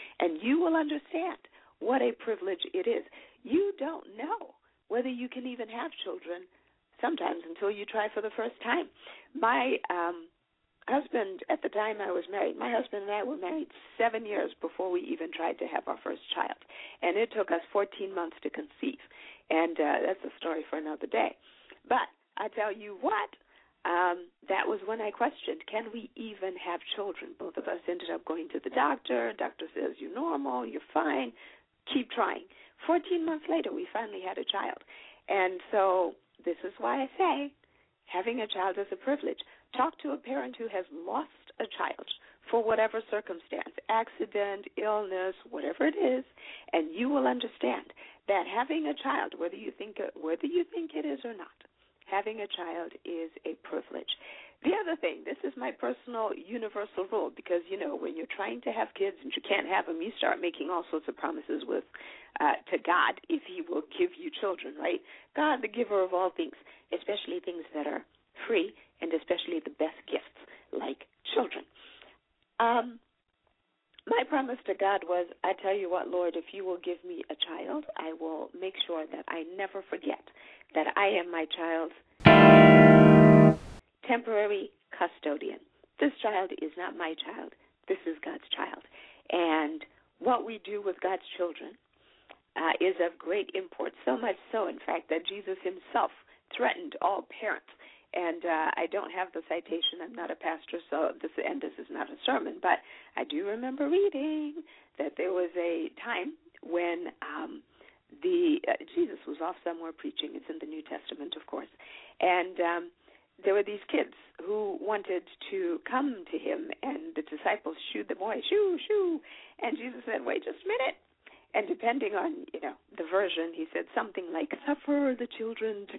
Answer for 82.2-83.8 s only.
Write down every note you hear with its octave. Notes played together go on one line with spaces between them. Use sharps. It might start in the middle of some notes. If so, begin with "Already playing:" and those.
D#3 G3 A3 E4 F4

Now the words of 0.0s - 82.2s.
and you will understand what a privilege it is. You don't know whether you can even have children sometimes until you try for the first time. My um husband at the time I was married, my husband and I were married seven years before we even tried to have our first child, and it took us 14 months to conceive, and uh, that's a story for another day. But I tell you what, um, that was when I questioned, can we even have children? Both of us ended up going to the doctor. Doctor says you're normal, you're fine. Keep trying. 14 months later, we finally had a child, and so this is why I say having a child is a privilege. Talk to a parent who has lost a child for whatever circumstance, accident, illness, whatever it is, and you will understand that having a child, whether you think whether you think it is or not, having a child is a privilege. The other thing, this is my personal universal rule because you know when you're trying to have kids and you can't have them, you start making all sorts of promises with uh, to God if He will give you children, right? God, the giver of all things, especially things that are free, and especially the best gifts like children. Um, my promise to God was, I tell you what, Lord, if you will give me a child, I will make sure that I never forget that I am my child's